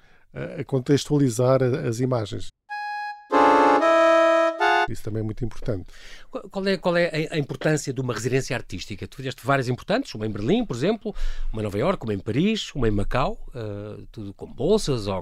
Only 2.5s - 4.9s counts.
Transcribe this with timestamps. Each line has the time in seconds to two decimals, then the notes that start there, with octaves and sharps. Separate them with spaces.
2.70 G#5
3.32 C#4 D4 F4 G#4 A4 C5
3.80 E4 D#5
4.60 F4 G#4 F5 F#5 A5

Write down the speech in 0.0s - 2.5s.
a, contextualizar as imagens.